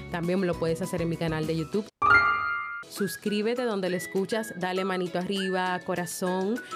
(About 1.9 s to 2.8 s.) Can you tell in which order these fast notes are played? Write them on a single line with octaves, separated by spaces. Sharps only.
D6 D#6 F6 C7